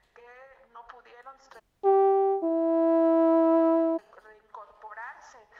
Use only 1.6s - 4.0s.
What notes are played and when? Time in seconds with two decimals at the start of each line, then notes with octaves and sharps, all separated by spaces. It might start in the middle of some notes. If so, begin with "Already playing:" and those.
1.84 G4
2.43 E4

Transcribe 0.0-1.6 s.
que no pudieron